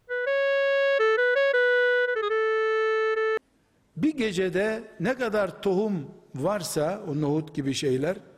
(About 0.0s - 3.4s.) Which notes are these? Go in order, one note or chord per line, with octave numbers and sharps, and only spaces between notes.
B4
C#5
A4
B4
C#5
B4
B4
A4
G#4
A4
A4